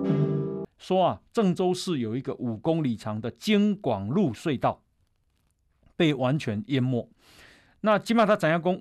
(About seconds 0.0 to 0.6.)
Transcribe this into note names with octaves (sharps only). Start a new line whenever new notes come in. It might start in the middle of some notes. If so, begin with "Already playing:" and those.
Already playing: F#2 E3 G3 C#4
D3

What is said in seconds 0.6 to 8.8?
说啊，郑州市有一个五公里长的京广路隧道被完全淹没。那起码他怎样讲？